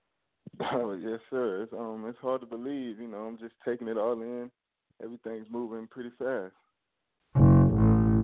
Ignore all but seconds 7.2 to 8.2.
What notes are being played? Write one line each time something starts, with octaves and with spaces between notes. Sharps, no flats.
F#1
A1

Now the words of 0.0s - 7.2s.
Oh yes, sir. It's um, it's hard to believe. You know, I'm just taking it all in. Everything's moving pretty fast.